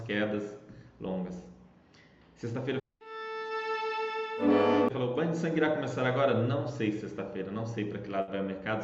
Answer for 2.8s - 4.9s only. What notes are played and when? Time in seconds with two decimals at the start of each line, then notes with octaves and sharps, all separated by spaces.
3.03 A4
4.40 G#2 A3 B3 D4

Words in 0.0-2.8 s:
quedas longas. Sexta-feira